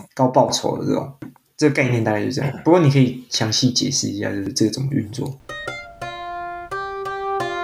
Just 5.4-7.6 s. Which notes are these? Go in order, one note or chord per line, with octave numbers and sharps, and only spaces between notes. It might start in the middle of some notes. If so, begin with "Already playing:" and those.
D#5
F5
F4
G4
G4
F4